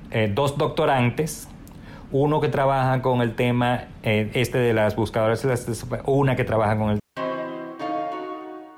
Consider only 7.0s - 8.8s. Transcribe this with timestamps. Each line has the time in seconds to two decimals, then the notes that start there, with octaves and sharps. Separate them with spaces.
7.16 E3 C4 E4 F#4 C5 D#5
7.79 D#4 A4 C#5 F5
8.12 D#4 F#4